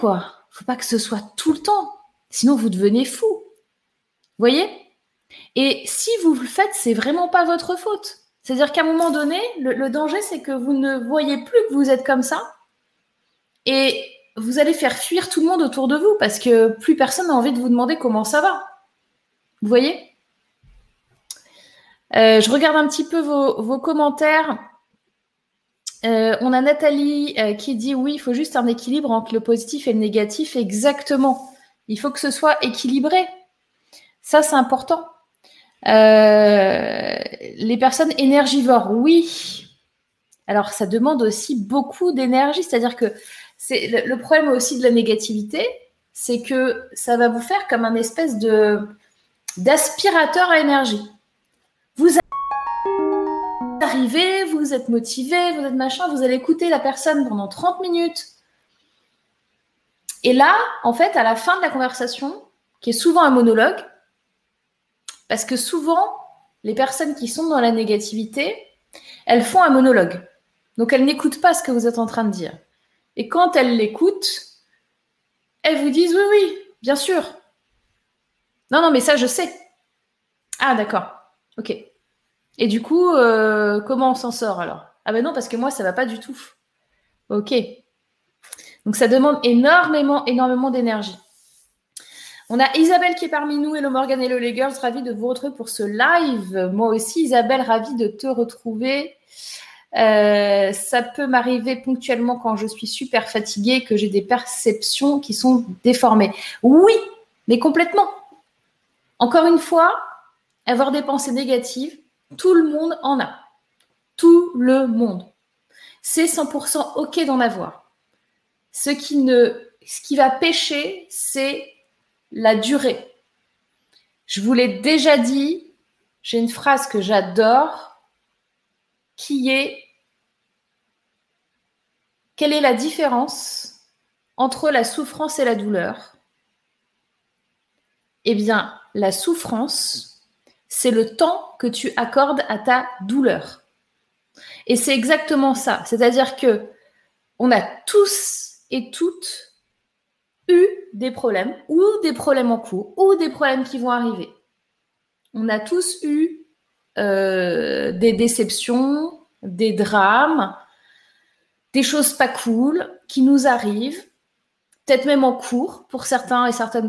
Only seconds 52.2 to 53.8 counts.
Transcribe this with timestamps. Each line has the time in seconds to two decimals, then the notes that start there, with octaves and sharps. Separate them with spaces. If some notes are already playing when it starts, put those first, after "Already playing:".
52.32 C#6
52.51 G#5
52.67 A#5
52.85 G4
52.99 D#4
53.12 G#5
53.27 A#5
53.43 F#5
53.61 B3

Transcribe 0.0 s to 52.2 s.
quoi. Faut pas que ce soit tout le temps. Sinon, vous devenez fou. Vous voyez? Et si vous le faites, c'est vraiment pas votre faute. C'est-à-dire qu'à un moment donné, le, danger, c'est que vous ne voyez plus que vous êtes comme ça. Et vous allez faire fuir tout le monde autour de vous parce que plus personne n'a envie de vous demander comment ça va. Vous voyez? Euh, Je regarde un petit peu vos commentaires. Euh, on a Nathalie euh, qui dit oui, il faut juste un équilibre entre le positif et le négatif. Exactement. Il faut que ce soit équilibré. Ça, c'est important. Euh, les personnes énergivores, oui. Alors, ça demande aussi beaucoup d'énergie. C'est-à-dire que c'est le, problème aussi de la négativité, c'est que ça va vous faire comme un espèce de d'aspirateur à énergie. Vous